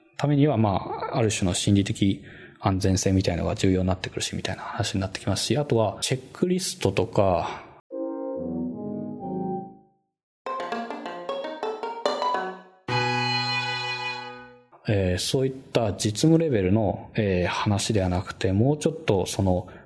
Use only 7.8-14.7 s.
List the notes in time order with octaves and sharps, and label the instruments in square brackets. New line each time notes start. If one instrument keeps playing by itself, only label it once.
[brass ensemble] C#4 E4 G4 A#4 C5
E2 F#3
G#2 B2 D3 D#3 G#3
G#1 C3 F#3 G5
[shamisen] C5
F3
A#3
D4
F3
C#5
D#4
A4
A#4
D5
B5
F#3
[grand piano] B2 [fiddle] B4 G#5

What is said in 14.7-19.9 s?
えーそういった実務レベルの、えー話ではなくて、もうちょっとその、